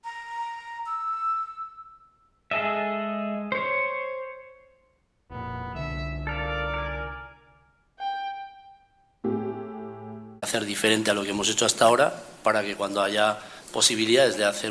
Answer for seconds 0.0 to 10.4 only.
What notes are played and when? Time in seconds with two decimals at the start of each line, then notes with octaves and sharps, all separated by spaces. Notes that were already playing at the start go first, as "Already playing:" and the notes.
0.04 A#5
0.86 E6
2.51 G#3 G#4 A4 D#5 E5
3.52 C5 C#5
5.30 F1 A#2 B3
5.75 C2 D3 E5
6.27 A4 A#4 D5 F5
6.74 A#4 G#5
7.99 G5
9.24 A2 A3 G4 G#4